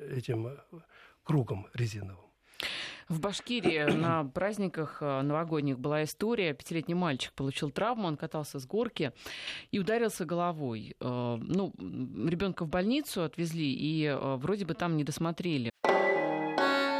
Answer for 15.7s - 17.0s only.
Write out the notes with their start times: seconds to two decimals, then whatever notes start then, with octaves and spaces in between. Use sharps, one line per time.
15.84 F3 G3 C#5 B6
16.14 D#3 G#5
16.58 C#4 F#4 C#5 A5